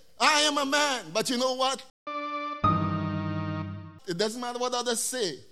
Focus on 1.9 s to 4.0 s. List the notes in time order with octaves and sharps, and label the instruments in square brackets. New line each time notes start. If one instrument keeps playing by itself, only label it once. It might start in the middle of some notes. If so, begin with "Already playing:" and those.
[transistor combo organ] D4 D5
[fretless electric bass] G2 E3 [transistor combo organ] D#3 [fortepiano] D#6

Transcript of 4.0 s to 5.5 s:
It doesn't matter what others say.